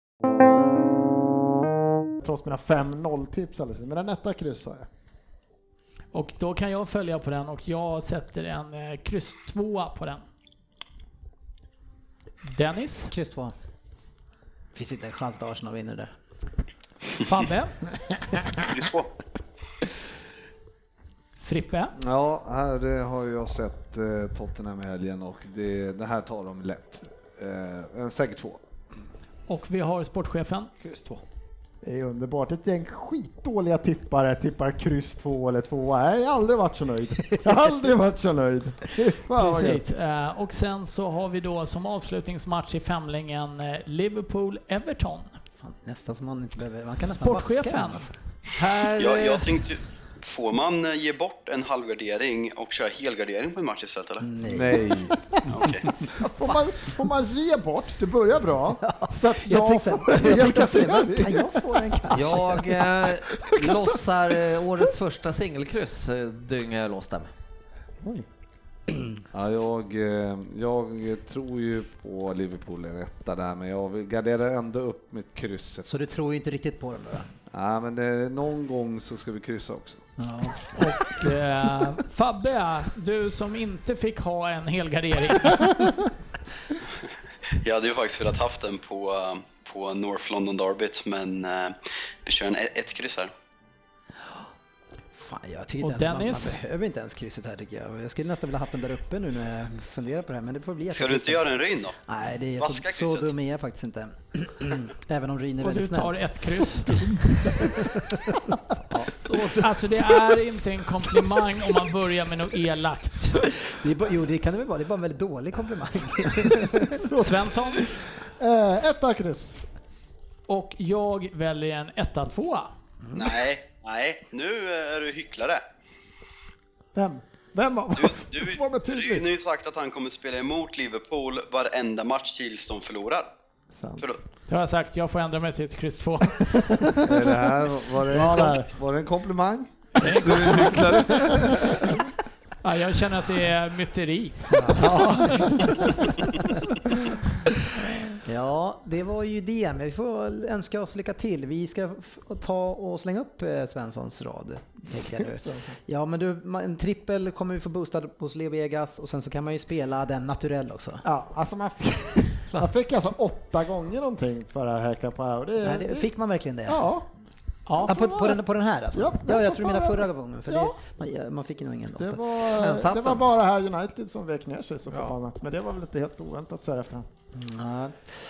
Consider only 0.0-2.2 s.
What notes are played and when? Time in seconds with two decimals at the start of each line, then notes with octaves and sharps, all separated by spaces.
0.23 A2 C4
0.40 C4
0.58 C#3 C#4
0.76 D#4
1.63 D#3 D#4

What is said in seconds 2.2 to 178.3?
trots mina 5-0 tips alldeles, men en etta kryss har jag. Och då kan jag följa på den och jag sätter en eh, kryss tvåa på den. Dennis? Kryss 2. Finns inte en chans att Arsenal vinner det. Fabbe? Kryss två. Frippe? Ja, här eh, har jag sett eh, Tottenham i helgen och det, det här tar de lätt. Eh, en säker två. Och vi har sportchefen. Kryss 2. Det är underbart. Ett gäng skitdåliga tippare tippar kryss 2 eller 2. Nej, jag har aldrig varit så nöjd. Jag har aldrig varit så nöjd. Precis. Eh, Och sen så har vi då som avslutningsmatch i femlingen eh, Liverpool-Everton. Nästan som man inte behöver... Man kan nästan vaska Sportchefen. den, alltså. Här... Jag, eh, jag tänkte, får man eh, ge bort en halvgardering och köra helgardering på en match istället eller? Nej. Ja, Okej. Får man, får man ge bort? Det börjar bra. Så att Jag jag, tänkte, får jag tänkte också, helgardering. kan jag få den kanske? Jag eh, lossar eh, årets första singelkryss, eh, dyngar jag loss där med. Oj. Ja, jag, eh, jag tror ju på Liverpool en etta där, men jag vill gardera ändå upp mitt krysset. Så du tror ju inte riktigt på den då? Ja, men det, någon gång så ska vi kryssa också. Ja. Och eh, Fabbe, du som inte fick ha en helgardering. Jag hade ju faktiskt velat haft den på, eh, på North London Derbyt men eh, vi kör en ett, ett kryss här. Fan, jag tycker Och inte ens man, behöver inte ens krysset här tycker jag. Jag skulle nästan vilja haft den där uppe nu när jag funderar på det här, men det får bli Ska du inte göra en ryn då? Nej, det är så, så dum är jag faktiskt inte. Även om Ryn är Och du väldigt tar snäll. ett kryss. Alltså det är inte en komplimang om man börjar med något elakt. Det är bara, jo, det kan det väl vara. Det är bara en väldigt dålig komplimang. Svensson? Eh, etta kryss. Och jag väljer en etta tvåa. Nej, nej, nu är du hycklare. Vem? Vem av Du, oss? du, Du får mig Ryn har tydligt. ju sagt att han kommer spela emot Liverpool varenda match tills de förlorar. Sant. Förlåt. Det har jag sagt, jag får ändra mig till ett kryss två. Är det här, var, det en, Ja, där. var det en komplimang? Du är en hycklare. Ja, jag känner att det är myteri. Ja, det var ju det. Men vi får önska oss lycka till. Vi ska ta och slänga upp eh, Svenssons rad. Ja, men du, en trippel kommer vi få boostad hos Leo Vegas och sen så kan man ju spela den naturell också. Ja, alltså man fick, man fick alltså åtta gånger någonting för att häcka på här. Det, Nej, det, fick man verkligen det? Ja, Ja, Ja, på, på, den, på den här alltså? Ja, Ja, jag tror du menar förra- gången. För Ja. det, man, ja, man fick nog ingen det var, det var bara här United som vek ner sig så förbannat. Men det var väl inte helt oväntat så här efterhand. Ja.